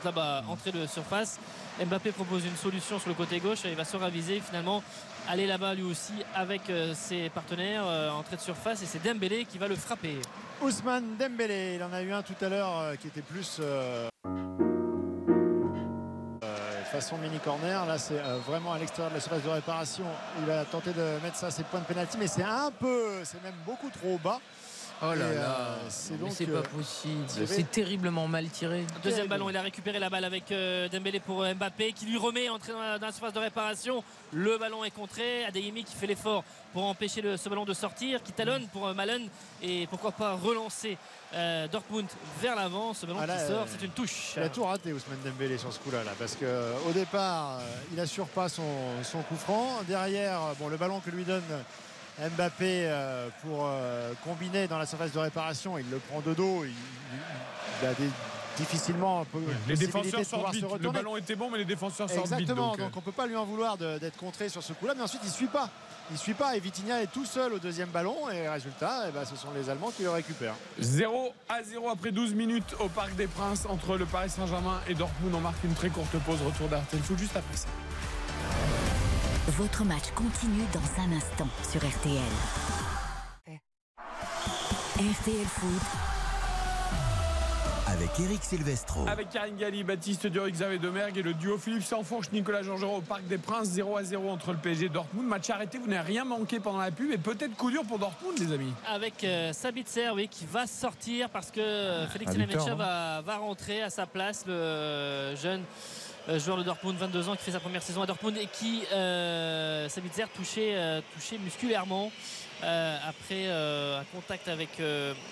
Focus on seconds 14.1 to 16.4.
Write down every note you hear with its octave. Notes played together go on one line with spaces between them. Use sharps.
F#2
F3 A#3 D#4 F#4
F#2
F3 A#3 D#4 F#4
F#1